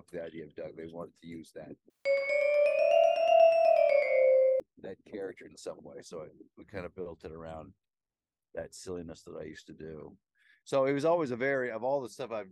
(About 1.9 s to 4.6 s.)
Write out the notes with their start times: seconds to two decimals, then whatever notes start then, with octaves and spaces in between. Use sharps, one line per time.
2.05 C#5
2.17 C#5
2.29 D5
2.41 D5
2.54 D5
2.66 D#5
2.79 E5
2.91 F5
3.04 F5
3.16 E5
3.28 F5
3.40 E5
3.52 E5
3.65 D#5
3.77 D5
3.89 C#5
4.02 C5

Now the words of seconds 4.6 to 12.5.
that character in some way. So I, we kind of built it around that silliness that I used to do. So it was always a very of all the stuff I've